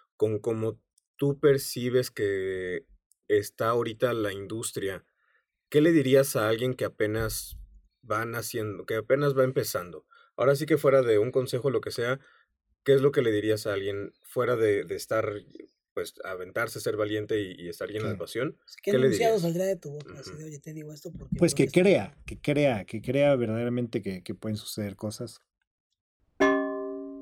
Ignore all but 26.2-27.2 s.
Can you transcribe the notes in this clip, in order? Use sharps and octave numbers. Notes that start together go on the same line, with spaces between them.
C#4 G4 D#5 C6 D6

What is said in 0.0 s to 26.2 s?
con cómo tú percibes que está ahorita la industria, ¿qué le dirías a alguien que apenas van haciendo, que apenas va empezando? Ahora sí que fuera de un consejo, lo que sea, ¿qué es lo que le dirías a alguien fuera de, de estar, pues, aventarse, ser valiente y, y estar lleno Sí. de pasión? ¿Qué, ¿Qué enunciado saldría de tu boca? Así Ujú. de, oye, te digo esto porque... Pues que crea, que crea, que crea verdaderamente que, que pueden suceder cosas.